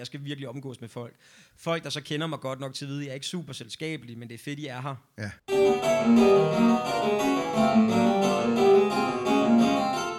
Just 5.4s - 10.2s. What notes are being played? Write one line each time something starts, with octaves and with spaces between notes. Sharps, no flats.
D4 G4
B3
E4 A4 C#5 E5
A#2
G3 B3 D#4 G#4
D#3
F#3 A#3 D#4
B3
D4 F4 A#4
G#3
C#4 F#4 B4
E3
A3 C4 F4
A2
F#3 A#3 D4
G3
B3 D4 F4 A4
A#2
G3 B3 E4
G#3
C4 F4 G#4
B2
G#3 C#4 F#4
A#2
F3 G#3 C#4
C4
F4 A4